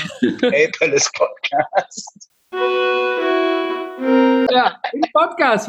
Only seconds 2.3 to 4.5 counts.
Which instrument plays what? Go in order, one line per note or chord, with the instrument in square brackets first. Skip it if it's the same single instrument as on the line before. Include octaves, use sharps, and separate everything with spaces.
[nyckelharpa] F#4 B4
E4 F#4
C4 A#4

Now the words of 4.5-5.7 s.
ja, im Podcast.